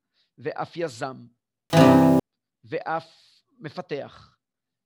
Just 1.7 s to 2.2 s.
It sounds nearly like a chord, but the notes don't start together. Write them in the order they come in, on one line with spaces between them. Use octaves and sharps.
E3 C3 G2